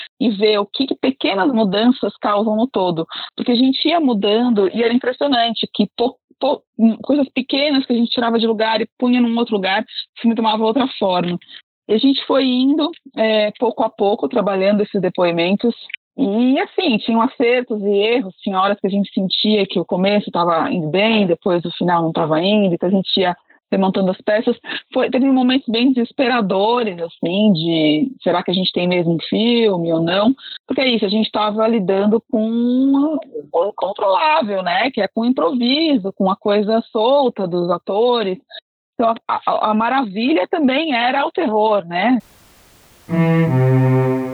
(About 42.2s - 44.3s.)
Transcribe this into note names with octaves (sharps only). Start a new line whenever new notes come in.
E3
C3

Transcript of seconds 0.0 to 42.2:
e ver o que, que pequenas mudanças causam no todo. Porque a gente ia mudando e era impressionante que coisas pequenas que a gente tirava de lugar e punha num outro lugar, o filme tomava outra forma. E a gente foi indo, é, pouco a pouco, trabalhando esses depoimentos. E assim, tinham acertos e erros, tinha horas que a gente sentia que o começo estava indo bem, depois o final não estava indo, então a gente ia remontando as peças. Foi, teve momentos bem desesperadores, assim, de será que a gente tem mesmo filme ou não? Porque é isso, a gente estava lidando com o controlável, né? Que é com improviso, com a coisa solta dos atores. Então, a, a, maravilha também era o terror, né?